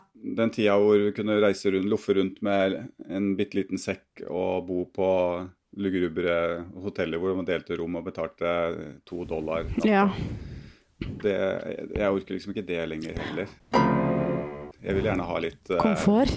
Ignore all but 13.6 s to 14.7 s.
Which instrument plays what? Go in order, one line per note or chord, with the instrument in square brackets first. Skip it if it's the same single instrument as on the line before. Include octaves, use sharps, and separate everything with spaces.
[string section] D2 [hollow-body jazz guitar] C#3 F3 C4 [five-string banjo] A#4 B5